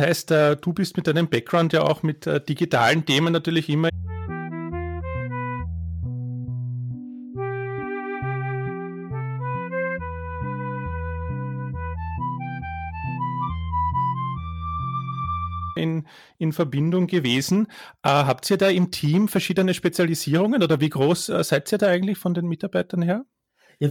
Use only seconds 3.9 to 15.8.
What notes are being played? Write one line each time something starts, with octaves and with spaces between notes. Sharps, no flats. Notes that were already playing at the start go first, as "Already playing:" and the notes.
Already playing: F2
A4
E3 B3 G4
E4
E2 F4
C5
B2
B3
B4
E2
B2 B3
B2
B3 D4
B2 G4
B3 D4
C3
F3 C4
C3 A4
B4
F3 C4
C5
E2 B4
C3 G3 D4
E2
C3 G3 D4
E2 B4
A5
C3 E3 B3 B5
G5
E2 G5
A5
C3 E3 B3
B5
D6
E2 C6
B5
C3 F3 B5
C6
E2 D6
C3 F3
F2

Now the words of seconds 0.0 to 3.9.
heißt, äh, du bist mit deinem Background ja auch mit äh, digitalen Themen natürlich immer